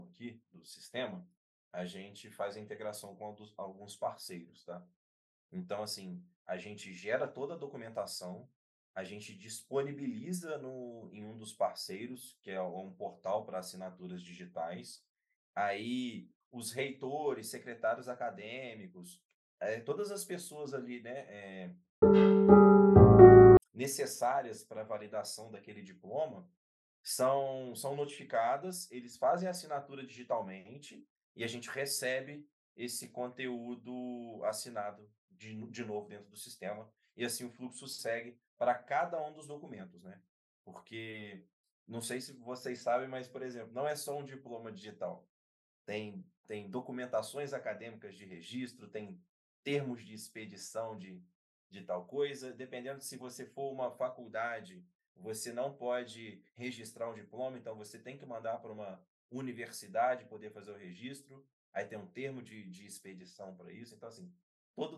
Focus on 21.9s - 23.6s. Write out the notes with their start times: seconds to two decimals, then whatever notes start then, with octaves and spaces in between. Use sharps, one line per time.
22.02 G3 A4
22.49 G3 G#4
22.96 A1 G4
23.19 F#4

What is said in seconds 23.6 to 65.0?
necessárias para a validação daquele diploma são, são notificadas, eles fazem a assinatura digitalmente e a gente recebe esse conteúdo assinado de, de novo dentro do sistema, e assim o fluxo segue para cada um dos documentos, né? Porque não sei se vocês sabem, mas, por exemplo, não é só um diploma digital. Tem, tem documentações acadêmicas de registro, tem termos de expedição de, de tal coisa. Dependendo de se você for uma faculdade, você não pode registrar um diploma, então você tem que mandar para uma universidade poder fazer o registro aí tem um termo de, de expedição para isso. Então, assim, todo